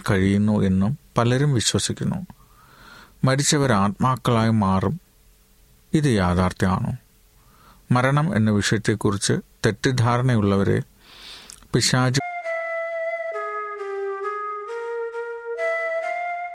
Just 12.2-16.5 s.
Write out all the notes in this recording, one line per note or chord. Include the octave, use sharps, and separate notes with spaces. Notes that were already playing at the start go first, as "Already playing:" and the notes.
Already playing: F5
E5
G#4
G4
G#4
A#4
A#4
E5
F5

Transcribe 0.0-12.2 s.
കഴിയുന്നു എന്നും പലരും വിശ്വസിക്കുന്നു. മരിച്ചവർ ആത്മാക്കളായി മാറും. ഇത് യാഥാർത്ഥ്യമാണോ. മരണം എന്ന വിഷയത്തെക്കുറിച്ച് തെറ്റിദ്ധാരണയുള്ളവരെ പിശാജ്